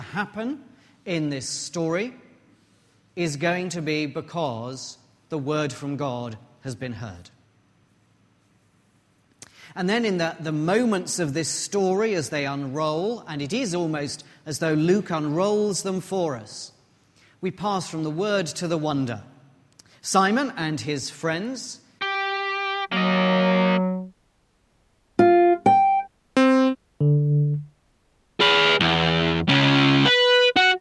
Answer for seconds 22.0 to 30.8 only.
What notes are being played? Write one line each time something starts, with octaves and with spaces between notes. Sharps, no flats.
G4
F#3 A#3 D#5
F4
G5
C4
D3
G#4 B4
E2
C#2 C#4
B4
F#4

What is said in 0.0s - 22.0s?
happen in this story is going to be because the word from God has been heard. And then, in the, the moments of this story as they unroll, and it is almost as though Luke unrolls them for us, we pass from the word to the wonder. Simon and his friends,